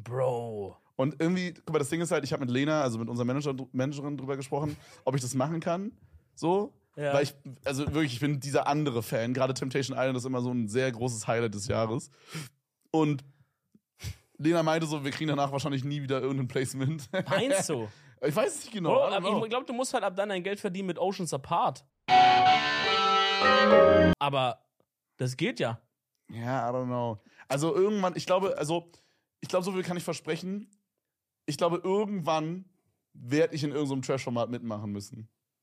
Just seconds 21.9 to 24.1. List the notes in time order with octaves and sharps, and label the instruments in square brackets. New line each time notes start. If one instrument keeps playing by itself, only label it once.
[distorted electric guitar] B2 C#4 [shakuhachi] F#5
[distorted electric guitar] D3 A3
[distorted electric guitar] G4 D5 [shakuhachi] A4
[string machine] G#3 C#5 C#6 [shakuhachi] C5 [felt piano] D#6 E6 A#6
[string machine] F2 D#4 G6 [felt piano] G4 G#4 C#5 [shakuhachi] D#5